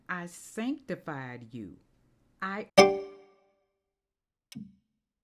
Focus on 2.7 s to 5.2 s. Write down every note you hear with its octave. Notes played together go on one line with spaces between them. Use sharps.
D4 G4 F#5 C6 D6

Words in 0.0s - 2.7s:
I sanctified you. I